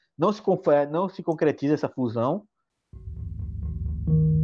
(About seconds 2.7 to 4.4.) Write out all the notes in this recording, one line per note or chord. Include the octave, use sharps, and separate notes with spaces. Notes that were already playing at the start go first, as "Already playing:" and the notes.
G#1
G#1
G#1
G#1
G#1
D#3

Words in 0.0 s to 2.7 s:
não se, não se concretize essa fusão.